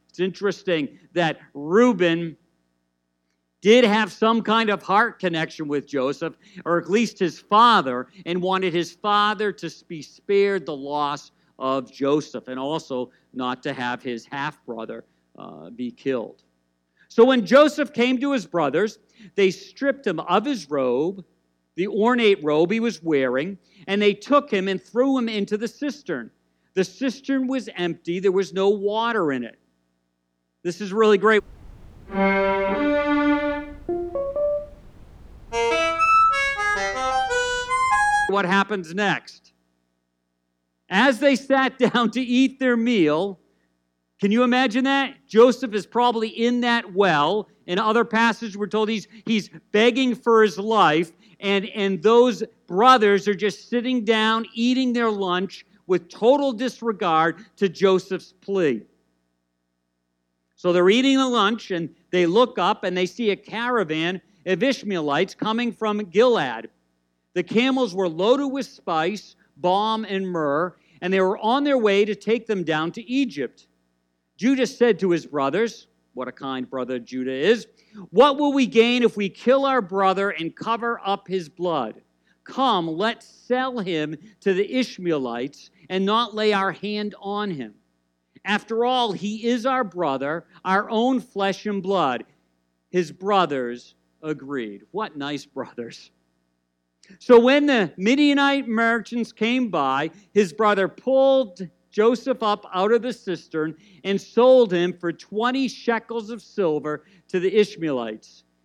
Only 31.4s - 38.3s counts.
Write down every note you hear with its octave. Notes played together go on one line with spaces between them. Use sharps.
G3
D4
F4
C#5
D5
A#3
E4
E6
C#5
G#4
G3
C4
G5
B4
C6
G#5
G#5